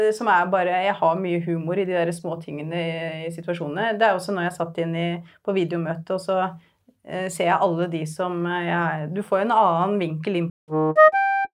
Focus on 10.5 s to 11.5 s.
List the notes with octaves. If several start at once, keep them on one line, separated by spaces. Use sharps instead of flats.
D#3
D#5
G5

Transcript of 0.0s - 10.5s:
som er bare, Jeg har mye humor i de der små tingene i, i situasjonene. Det er også når jeg satt inn i, på videomøte, og så eh, ser jeg alle de som eh, jeg, Du får jo en annen vinkel inn